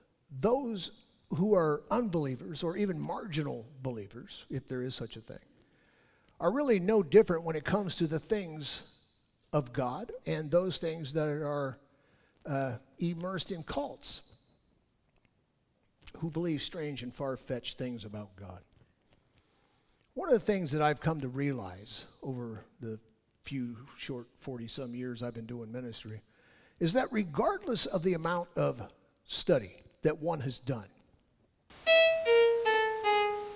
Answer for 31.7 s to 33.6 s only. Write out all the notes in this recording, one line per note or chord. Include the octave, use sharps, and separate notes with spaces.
E5
A#4
A4
G#4